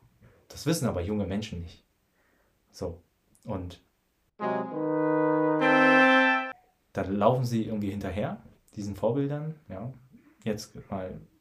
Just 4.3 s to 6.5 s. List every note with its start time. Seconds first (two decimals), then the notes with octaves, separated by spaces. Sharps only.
4.40 C3 F#3 G#3
4.72 D#3 D#4 B4
5.61 C4 E5 G5 A5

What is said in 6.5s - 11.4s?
dann laufen sie irgendwie hinterher, diesen Vorbildern, ja. Jetzt mal